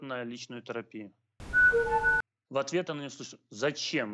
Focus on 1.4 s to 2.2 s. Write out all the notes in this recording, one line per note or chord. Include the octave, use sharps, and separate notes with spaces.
F#6
A#4
A5
F#6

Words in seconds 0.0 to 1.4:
на личную терапию.